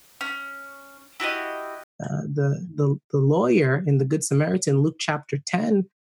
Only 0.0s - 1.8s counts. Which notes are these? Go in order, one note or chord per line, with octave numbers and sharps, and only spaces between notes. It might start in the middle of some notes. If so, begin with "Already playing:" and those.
C#4
E4 F#4 G4 D#5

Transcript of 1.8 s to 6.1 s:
uh, the, the, the lawyer in the Good Samaritan, Luke chapter 10,